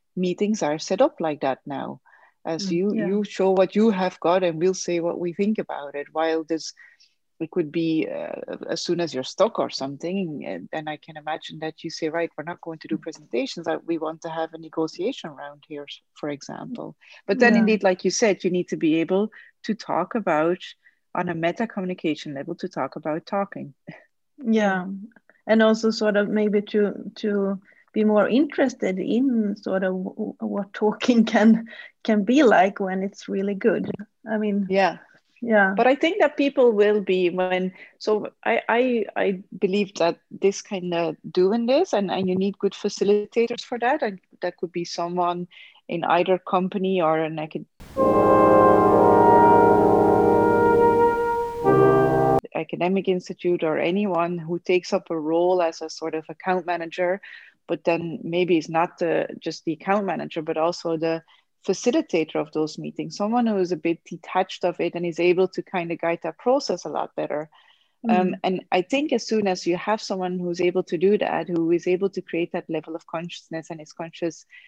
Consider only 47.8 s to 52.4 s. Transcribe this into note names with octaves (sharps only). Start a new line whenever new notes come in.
A#1 G#2 G3 C5
A#4
A#4
C2 C3 D#3 G4